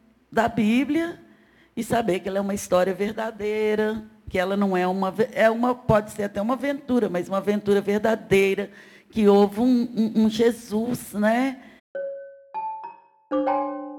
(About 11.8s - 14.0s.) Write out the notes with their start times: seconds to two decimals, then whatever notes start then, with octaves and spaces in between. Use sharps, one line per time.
11.95 C#5
12.54 A5
12.84 A#5
13.31 D4 C5 D6
13.46 C#5 G5 G#5 A#5 C6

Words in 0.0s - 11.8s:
da Bíblia e saber que ela é uma história verdadeira, que ela não é uma, é uma pode ser até uma aventura, mas uma aventura verdadeira, que houve um, um, um Jesus, né?